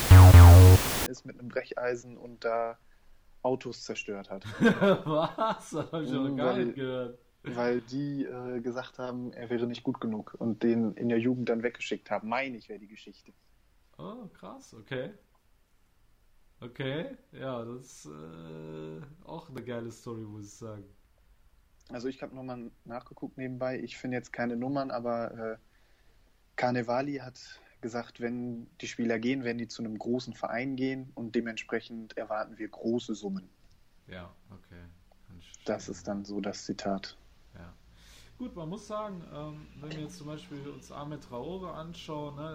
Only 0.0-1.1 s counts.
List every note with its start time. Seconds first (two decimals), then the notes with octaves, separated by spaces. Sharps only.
0.11 F#2
0.34 F2
0.55 F#2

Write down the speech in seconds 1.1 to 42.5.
ist mit einem Brecheisen und da Autos zerstört hat. Was? Das habe ich noch gar weil, nicht gehört. Weil die äh, gesagt haben, er wäre nicht gut genug und den in der Jugend dann weggeschickt haben. Meine ich, wäre die Geschichte. Oh, krass, okay. Okay, ja, das ist äh, auch eine geile Story, muss ich sagen. Also ich habe nochmal nachgeguckt nebenbei. Ich finde jetzt keine Nummern, aber äh, Carnevali hat gesagt, wenn die Spieler gehen, werden die zu einem großen Verein gehen und dementsprechend erwarten wir große Summen. Ja, okay. Das ist dann so das Zitat. Ja. Gut, man muss sagen, ähm, wenn wir jetzt zum Beispiel uns Ahmed Traore anschauen, ne,